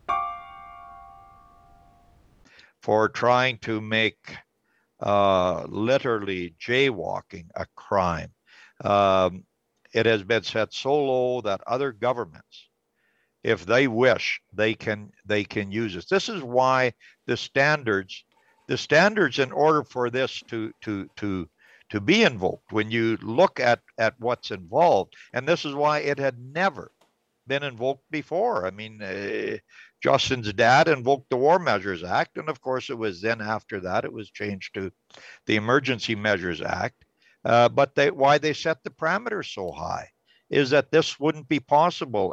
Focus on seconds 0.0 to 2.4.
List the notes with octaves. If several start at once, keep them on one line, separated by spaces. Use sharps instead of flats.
F5 G5 C#6 D6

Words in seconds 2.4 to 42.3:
for trying to make uh, literally jaywalking a crime. Um, it has been set so low that other governments, if they wish, they can they can use it. This is why the standards, the standards, in order for this to to to to be invoked when you look at, at what's involved. And this is why it had never been invoked before. I mean, uh, Justin's dad invoked the War Measures Act. And of course, it was then after that it was changed to the Emergency Measures Act. Uh, but they, why they set the parameters so high is that this wouldn't be possible.